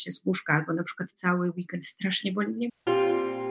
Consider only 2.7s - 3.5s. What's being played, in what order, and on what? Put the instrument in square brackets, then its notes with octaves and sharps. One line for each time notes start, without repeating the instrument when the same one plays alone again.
[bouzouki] A#2 G3 C4 F4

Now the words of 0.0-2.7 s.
się z łóżka, albo na przykład cały weekend strasznie boli mnie